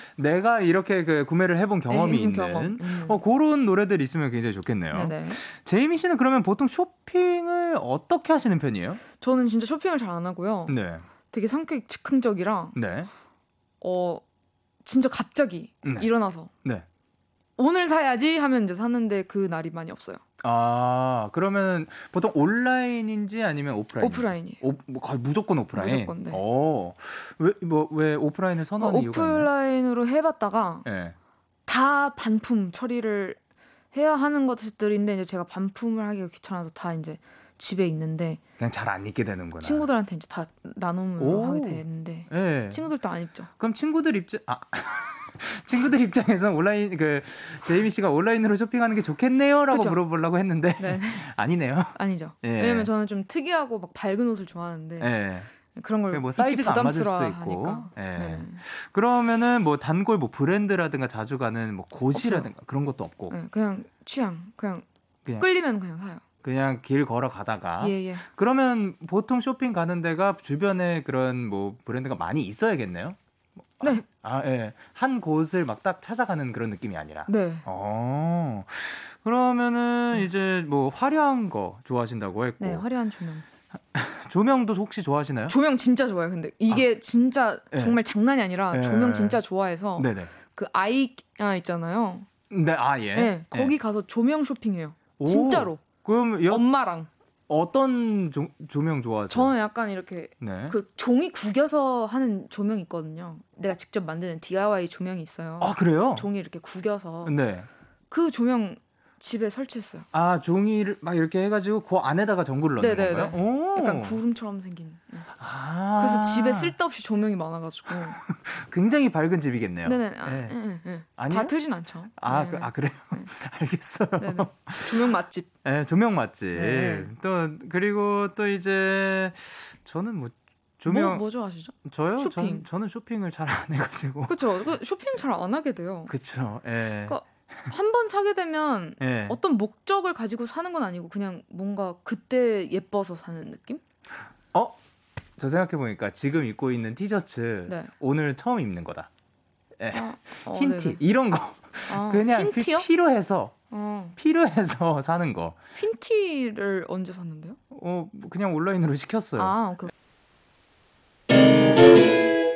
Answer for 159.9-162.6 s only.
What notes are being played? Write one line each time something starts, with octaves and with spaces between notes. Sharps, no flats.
D2 C3 D#3 G3 G#3 D#4
C#3 C4 E4 F4 A4
E4 G#4 B4